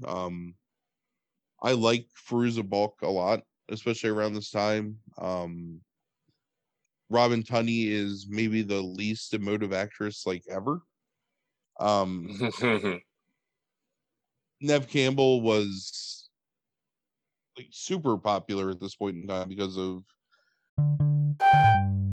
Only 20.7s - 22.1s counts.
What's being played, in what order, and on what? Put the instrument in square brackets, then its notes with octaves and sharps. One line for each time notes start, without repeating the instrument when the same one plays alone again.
[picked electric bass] D3
D3
[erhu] G5
[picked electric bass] D3
A2
G2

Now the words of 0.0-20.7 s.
Um, I like Fairuza Balk a lot, especially around this time. Um, Robin Tunney is maybe the least emotive actress like ever. Um, Neve Campbell was like super popular at this point in time because of